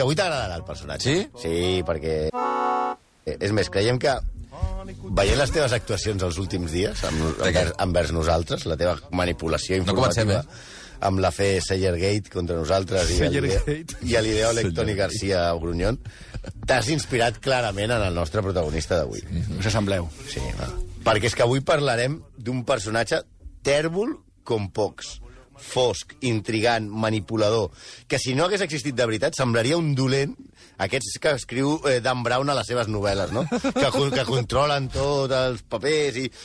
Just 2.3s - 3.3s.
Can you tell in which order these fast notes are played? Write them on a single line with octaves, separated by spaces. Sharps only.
B3 A4 C#4 F#4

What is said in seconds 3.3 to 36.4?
És més, creiem que veient les teves actuacions els últims dies amb, envers, envers nosaltres, la teva manipulació No informativa, comencem, eh? amb la fe Sellergate contra nosaltres i, el, l'ideòleg Toni Garcia Grunyón, t'has inspirat clarament en el nostre protagonista d'avui. Us assembleu. Sí, va. Perquè és que avui parlarem d'un personatge tèrbol com pocs fosc, intrigant, manipulador, que si no hagués existit de veritat semblaria un dolent, aquests que escriu eh, Dan Brown a les seves novel·les, no? Que, que controlen tots els papers i